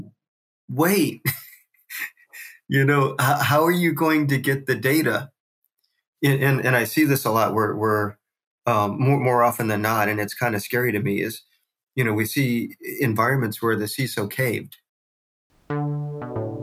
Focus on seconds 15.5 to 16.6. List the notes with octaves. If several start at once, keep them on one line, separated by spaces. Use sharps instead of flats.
D3
B2
A2